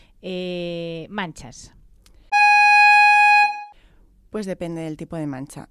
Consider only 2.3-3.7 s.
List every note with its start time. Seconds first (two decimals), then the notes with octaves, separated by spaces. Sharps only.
2.32 G#5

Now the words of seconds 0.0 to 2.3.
eh, manchas.